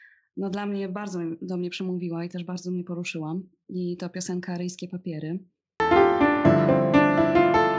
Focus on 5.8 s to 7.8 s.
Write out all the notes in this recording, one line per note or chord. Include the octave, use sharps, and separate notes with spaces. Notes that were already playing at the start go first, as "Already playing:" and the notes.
Already playing: E2 A4
F4
G4
D4
G2 D3 F3 E4
C4
D4
E4
F4
A4